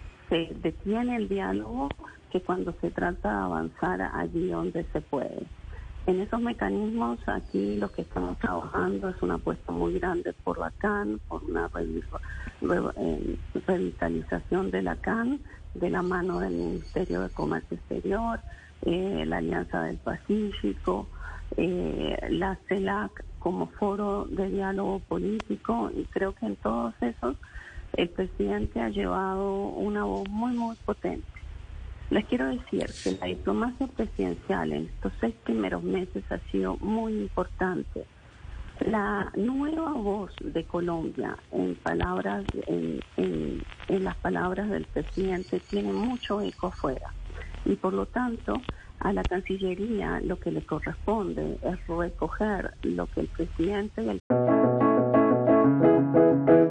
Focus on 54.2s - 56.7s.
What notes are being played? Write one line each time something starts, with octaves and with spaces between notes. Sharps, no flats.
B2
A3 C#4 E4
B2
A3 C#4 E4
B2
A3 C#4 E4
B2
A3 C#4 E4
C#3
E3 B3 E4 G#4
C#3
E3 B3 E4 G#4
C#3
E3 B3 E4 G#4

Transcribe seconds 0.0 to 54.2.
se detiene el diálogo que cuando se trata de avanzar allí donde se puede. En esos mecanismos aquí lo que estamos trabajando es una apuesta muy grande por la CAN, por una eh, revitalización de la CAN, de la mano del Ministerio de Comercio Exterior, eh, la Alianza del Pacífico, eh, la CELAC como foro de diálogo político y creo que en todos esos el presidente ha llevado una voz muy, muy potente. Les quiero decir que la diplomacia presidencial en estos seis primeros meses ha sido muy importante. La nueva voz de Colombia en palabras, en, las palabras del presidente tiene mucho eco afuera y por lo tanto a la Cancillería lo que le corresponde es recoger lo que el presidente y el